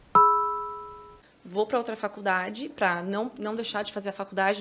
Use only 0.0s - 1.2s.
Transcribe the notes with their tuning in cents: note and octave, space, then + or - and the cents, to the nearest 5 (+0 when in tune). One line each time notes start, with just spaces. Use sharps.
G#4 +5 B5 +0 E6 +0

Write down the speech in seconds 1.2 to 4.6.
vou para outra faculdade, para não, não deixar de fazer a faculdade.